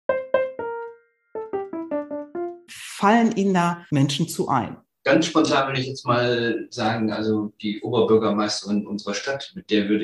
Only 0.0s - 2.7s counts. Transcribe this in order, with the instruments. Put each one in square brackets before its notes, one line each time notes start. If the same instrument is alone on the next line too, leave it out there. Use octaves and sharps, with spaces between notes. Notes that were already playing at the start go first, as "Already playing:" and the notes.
[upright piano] C5
C5
A#4
A4
G4
E4
D4
D4
F4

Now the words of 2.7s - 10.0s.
Fallen Ihnen da Menschen zu ein? Ganz spontan würde ich jetzt mal sagen, also die Oberbürgermeisterin unserer Stadt, mit der würde